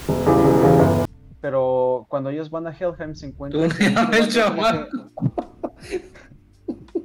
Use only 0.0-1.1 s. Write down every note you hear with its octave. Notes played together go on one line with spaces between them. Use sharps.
E1
E2 C#3 E3 G3
E1
E2 C#3 E3 G3
G1